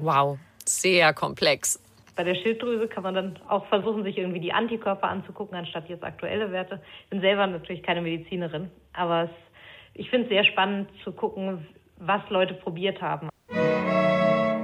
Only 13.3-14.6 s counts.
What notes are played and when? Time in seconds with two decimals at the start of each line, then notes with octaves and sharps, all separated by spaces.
13.53 D#3 F#3 A3 B4 D#5
13.86 C#5 E5
14.20 D#3 A3